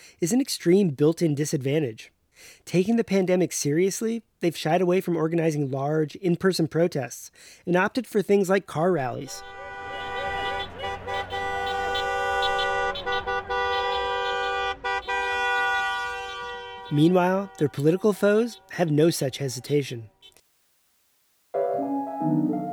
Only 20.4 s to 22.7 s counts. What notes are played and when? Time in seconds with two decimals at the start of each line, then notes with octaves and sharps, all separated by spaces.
21.54 G4 B4 C#5 D5 E5 F5
21.78 C#4 G#5
22.07 E5 G#5
22.20 D#3 E3 F#3 B3 D4 D#4
22.49 A4 F5